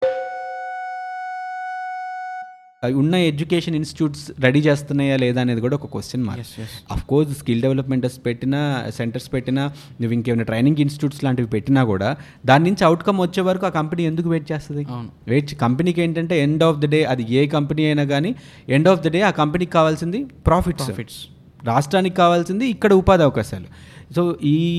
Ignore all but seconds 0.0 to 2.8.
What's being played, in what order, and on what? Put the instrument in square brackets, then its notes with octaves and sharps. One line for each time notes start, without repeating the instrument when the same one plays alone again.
[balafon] C5 [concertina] F#5